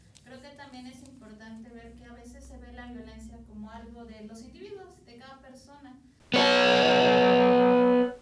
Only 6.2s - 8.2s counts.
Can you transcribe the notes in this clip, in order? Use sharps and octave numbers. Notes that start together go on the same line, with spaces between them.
B3 C#5